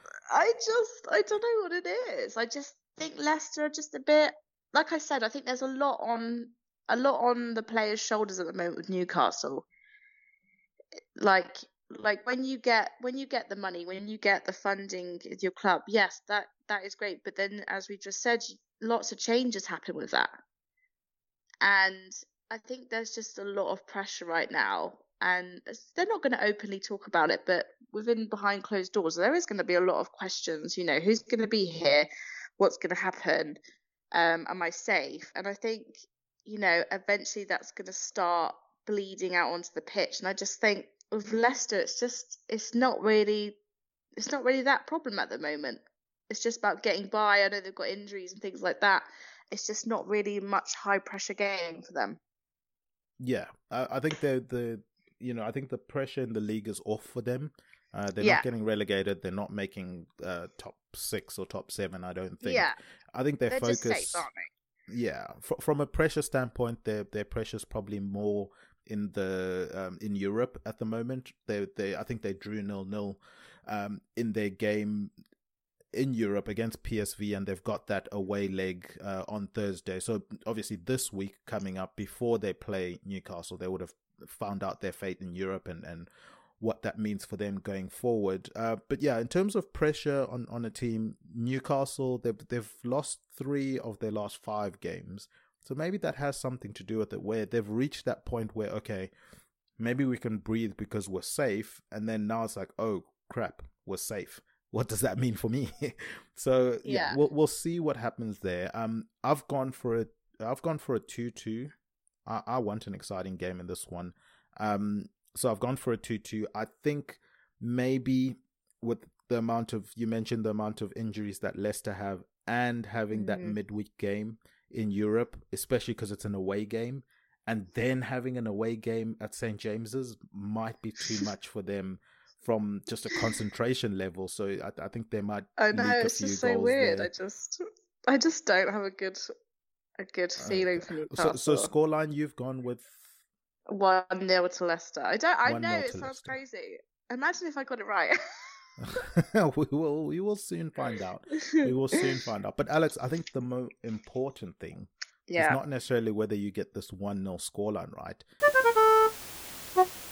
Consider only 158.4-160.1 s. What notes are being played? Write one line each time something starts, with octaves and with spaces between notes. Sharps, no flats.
D5
C5
A#4
A4
F#4